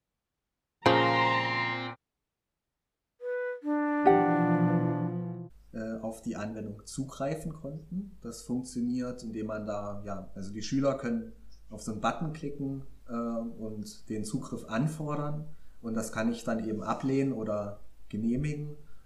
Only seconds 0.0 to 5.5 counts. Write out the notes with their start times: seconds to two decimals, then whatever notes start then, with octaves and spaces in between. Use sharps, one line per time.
0.86 A#2 C#3 F3 C4 A#5 C6
3.21 B4
3.63 D4
4.06 B2 E3 F3 G4 F#5